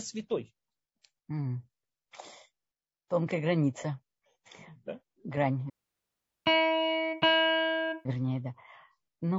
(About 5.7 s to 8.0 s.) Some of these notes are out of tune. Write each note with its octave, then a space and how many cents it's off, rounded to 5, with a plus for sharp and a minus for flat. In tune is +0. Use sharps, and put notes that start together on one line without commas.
E4 -40
E4 -35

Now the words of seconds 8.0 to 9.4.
вернее, да. Ну